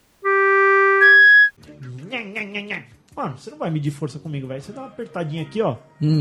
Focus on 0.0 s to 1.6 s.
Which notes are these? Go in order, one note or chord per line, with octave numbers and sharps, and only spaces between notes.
G4
G#6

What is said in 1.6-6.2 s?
Nha, nha, nha, nha. Mano, você não vai medir força comigo, velho. Você dá uma apertadinha aqui, ó. Hum.